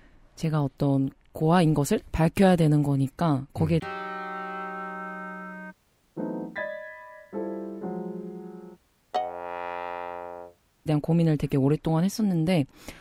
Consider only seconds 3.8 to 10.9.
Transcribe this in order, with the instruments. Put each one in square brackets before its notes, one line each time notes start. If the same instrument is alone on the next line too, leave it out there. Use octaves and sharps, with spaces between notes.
[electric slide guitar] F#3 [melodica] D#4 [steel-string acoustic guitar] G4 [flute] E6
[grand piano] E3 F#3 A3 B3 C4 D#4
D5 D#5 B5 G#6 A6 B6
G3 E4 F4 A4 C5
F3 F#3 G#3
[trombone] F2 [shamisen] D#5 F#5